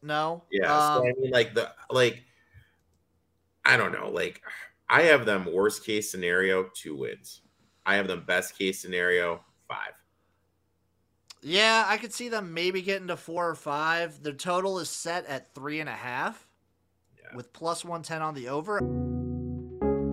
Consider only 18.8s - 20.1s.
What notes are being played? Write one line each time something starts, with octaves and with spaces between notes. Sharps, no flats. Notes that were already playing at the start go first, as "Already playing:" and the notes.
Already playing: E2 C#3 E3 B3 F#4
C#2 C#3 G#3 C#4 G#4